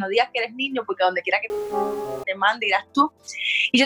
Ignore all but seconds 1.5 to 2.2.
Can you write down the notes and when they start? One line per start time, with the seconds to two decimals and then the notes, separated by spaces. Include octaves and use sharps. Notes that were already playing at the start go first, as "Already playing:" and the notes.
Already playing: G#4
1.70 G#3 C#4 G4
2.04 C3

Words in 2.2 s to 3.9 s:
te mande irás tú. Y yo